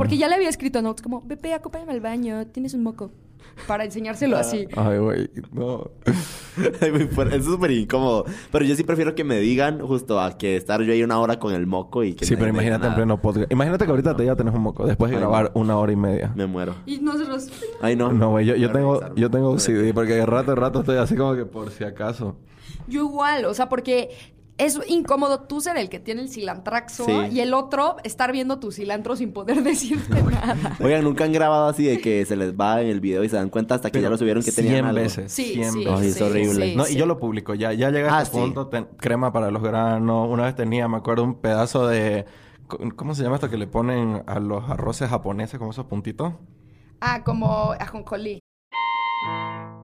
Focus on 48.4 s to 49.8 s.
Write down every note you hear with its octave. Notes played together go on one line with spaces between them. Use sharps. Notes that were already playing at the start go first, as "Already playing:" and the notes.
A#5 C6
A2 E3